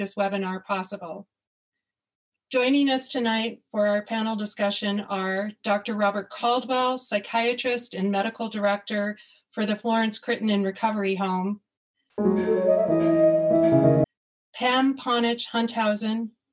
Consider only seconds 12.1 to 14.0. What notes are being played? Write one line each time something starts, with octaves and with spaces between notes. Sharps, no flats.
G#3
F#3 F#4
F#4
A4
C#5
D#5
E5
E3 D#5
E3 E5
C#3 E5
D#3 D#5